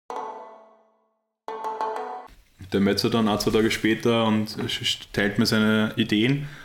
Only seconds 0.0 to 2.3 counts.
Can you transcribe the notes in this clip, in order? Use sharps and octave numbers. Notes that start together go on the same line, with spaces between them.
B3
A3
A3
A3
A3
B3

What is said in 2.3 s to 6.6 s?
Der sich dann ein, zwei Tage später und teilt mir seine Ideen